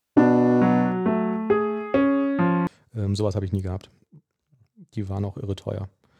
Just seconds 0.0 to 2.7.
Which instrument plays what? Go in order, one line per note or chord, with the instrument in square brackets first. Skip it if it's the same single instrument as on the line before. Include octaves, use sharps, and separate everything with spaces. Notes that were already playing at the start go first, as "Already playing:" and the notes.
[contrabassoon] B2 [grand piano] D4
[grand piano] F#3
A3
G#4
C#4
F3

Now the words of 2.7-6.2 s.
Ähm, sowas habe ich nie gehabt. Die waren auch irre teuer.